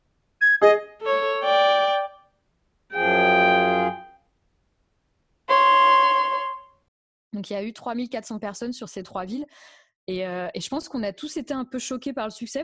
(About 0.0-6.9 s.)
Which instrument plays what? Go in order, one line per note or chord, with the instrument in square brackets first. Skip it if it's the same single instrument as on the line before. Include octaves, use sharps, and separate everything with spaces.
[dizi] G#6
[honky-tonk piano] G#4 [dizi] D#5
[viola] A4 C#5
D5 G5
[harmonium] F#2 F3 G#4 [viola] G5
[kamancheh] C#5 C6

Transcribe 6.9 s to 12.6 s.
Donc il y a eu 3400 personnes sur ces trois villes. Et, euh, et je pense qu'on a tous été un peu choqués par le succès